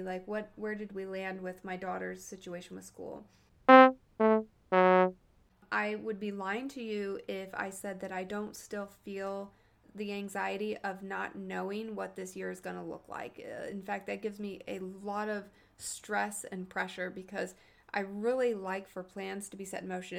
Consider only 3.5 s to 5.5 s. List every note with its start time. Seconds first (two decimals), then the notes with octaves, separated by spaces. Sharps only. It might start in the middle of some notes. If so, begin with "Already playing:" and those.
3.69 C4
4.20 A3
4.73 F#3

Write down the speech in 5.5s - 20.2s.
I would be lying to you if I said that I don't still feel the anxiety of not knowing what this year is going to look like. Uh, in fact, that gives me a lot of stress and pressure because I really like for plans to be set in motion.